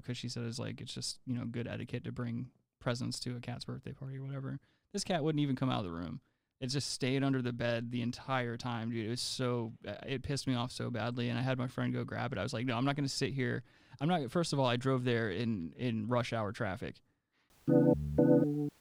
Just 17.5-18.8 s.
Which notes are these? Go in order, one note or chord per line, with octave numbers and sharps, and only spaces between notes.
C#3 E3 B3 D4
D2
C#3 E3 B3 D4
D3